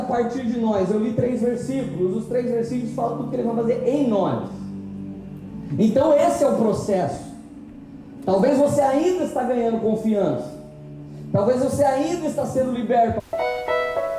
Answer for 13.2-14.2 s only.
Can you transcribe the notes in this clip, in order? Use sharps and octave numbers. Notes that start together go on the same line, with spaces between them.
E5
B4 D#5 F#5
B4 D#5 E5
C#5 E5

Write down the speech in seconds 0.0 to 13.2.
partir de nós. Eu li três versículos, os três versículos falam tudo que ele vai fazer em nós. Então esse é o processo. Talvez você ainda está ganhando confiança. Talvez você ainda está sendo liberto,